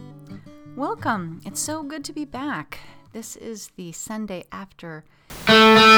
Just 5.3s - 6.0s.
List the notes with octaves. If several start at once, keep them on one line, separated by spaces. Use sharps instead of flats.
A3
A3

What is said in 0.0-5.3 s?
Welcome! It's so good to be back. This is the Sunday after